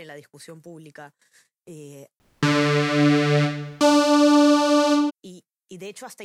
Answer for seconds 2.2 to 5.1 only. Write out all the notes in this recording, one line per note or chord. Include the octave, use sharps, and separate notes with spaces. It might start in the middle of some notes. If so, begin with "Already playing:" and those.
D3
D4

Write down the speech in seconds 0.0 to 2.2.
en la discusión pública eh,